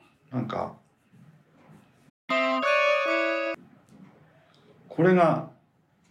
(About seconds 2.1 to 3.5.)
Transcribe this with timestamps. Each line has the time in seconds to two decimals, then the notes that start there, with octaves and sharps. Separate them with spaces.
2.30 C4 E5 D#6
2.63 C#5 D5 D#6 F#6 D#7
3.08 E4 D6 C#7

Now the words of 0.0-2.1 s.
なんか、